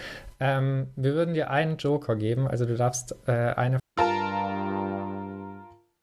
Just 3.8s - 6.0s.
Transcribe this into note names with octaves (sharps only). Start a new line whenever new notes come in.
G2 F4 A#4 A5